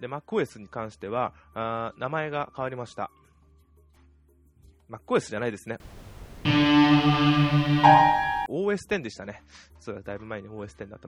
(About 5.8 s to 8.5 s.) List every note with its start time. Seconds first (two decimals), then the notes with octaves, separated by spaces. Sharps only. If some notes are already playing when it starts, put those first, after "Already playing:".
6.46 D3
7.83 G5 G#5 A#5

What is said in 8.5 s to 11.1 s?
OS10 でしたね。それはだいぶ前に OS10 だった。